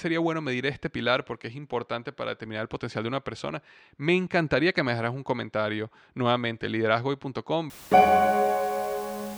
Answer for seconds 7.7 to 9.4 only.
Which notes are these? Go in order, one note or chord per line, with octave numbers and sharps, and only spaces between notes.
G#3 C#5 F#5 D7